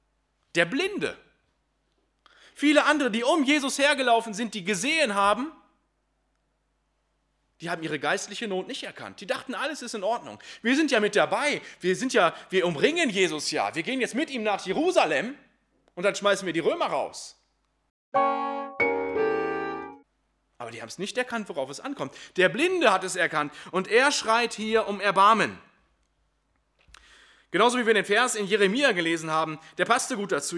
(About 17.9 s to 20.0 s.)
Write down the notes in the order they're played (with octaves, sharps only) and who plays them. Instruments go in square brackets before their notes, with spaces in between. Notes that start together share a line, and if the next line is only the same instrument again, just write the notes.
[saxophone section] A#3 C#4 [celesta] C#5 G5 C#6
[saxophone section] D#2 [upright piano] C#4 A#4 G#5 [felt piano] C#7
[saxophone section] E2 G4 [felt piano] A4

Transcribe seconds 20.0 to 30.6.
Aber die haben es nicht erkannt, worauf es ankommt. Der Blinde hat es erkannt und er schreit hier um Erbarmen. Genauso wie wir den Vers in Jeremia gelesen haben, der passte gut dazu.